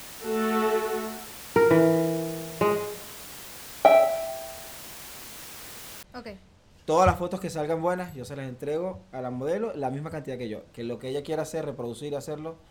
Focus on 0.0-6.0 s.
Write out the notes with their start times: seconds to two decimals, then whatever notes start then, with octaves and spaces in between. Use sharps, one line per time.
0.24 A3 F#4 A4
1.56 A#4
1.71 E3
2.61 G#3
3.85 E5 G5